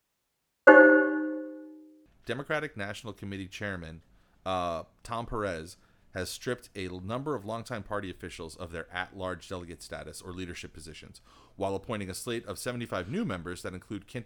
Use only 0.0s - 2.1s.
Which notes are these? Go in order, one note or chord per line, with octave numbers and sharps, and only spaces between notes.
D#4 G4 C5 C#5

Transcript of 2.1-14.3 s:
Democratic National Committee Chairman uh, Tom Perez has stripped a number of longtime party officials of their at large delegate status or leadership positions, while appointing a slate of 75 new members that include